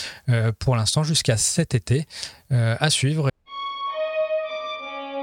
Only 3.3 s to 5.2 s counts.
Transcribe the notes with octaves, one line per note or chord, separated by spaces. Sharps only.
C#6
D#5
D6
C#4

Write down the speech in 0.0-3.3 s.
euh, pour l'instant jusqu'à cet été euh, à suivre.